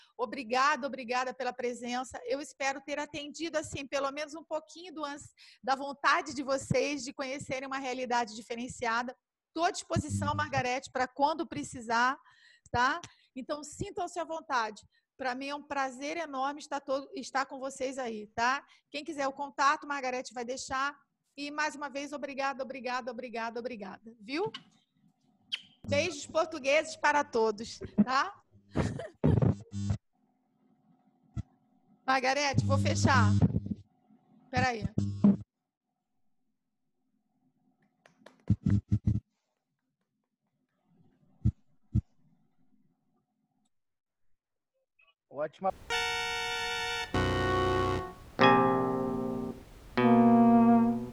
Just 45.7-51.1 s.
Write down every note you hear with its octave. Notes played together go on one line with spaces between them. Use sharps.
A#4 F#5 A5
B1 F#2 F3 F#4
A#1 C3 G#5
B2 A#3